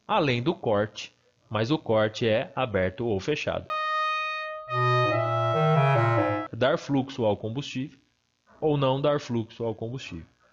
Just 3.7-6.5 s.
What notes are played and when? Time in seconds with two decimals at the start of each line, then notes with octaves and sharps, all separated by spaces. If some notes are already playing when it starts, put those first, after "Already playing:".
Already playing: D#5
4.69 B2 D#5
5.05 G#2
5.11 A#2 E5
5.54 D#3
5.75 C#3
5.96 A#2
6.18 G#2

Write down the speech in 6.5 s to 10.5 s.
Dar fluxo ao combustível ou não dar fluxo ao combustível.